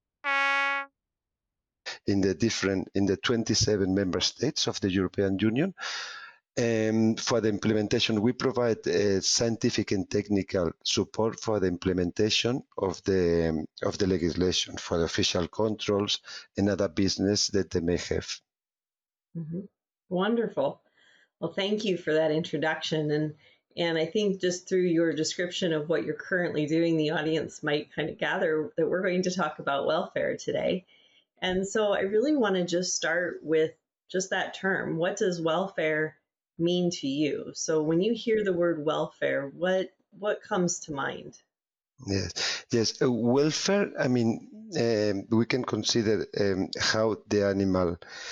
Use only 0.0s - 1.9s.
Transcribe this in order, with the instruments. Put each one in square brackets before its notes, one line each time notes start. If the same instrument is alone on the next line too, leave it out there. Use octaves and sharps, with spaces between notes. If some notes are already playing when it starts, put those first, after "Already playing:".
[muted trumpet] C#4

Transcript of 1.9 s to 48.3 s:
in the different in the 27 member states of the European Union um, for the implementation, we provide uh, scientific and technical support for the implementation of the um, of the legislation for the official controls and other business that they may have. Mm-hmm. Wonderful. Well, thank you for that introduction, and and I think just through your description of what you're currently doing, the audience might kind of gather that we're going to talk about welfare today. And so I really want to just start with just that term. What does welfare mean to you? So when you hear the word welfare, what what comes to mind? Yes, yes. Uh, welfare. I mean, um, we can consider um, how the animal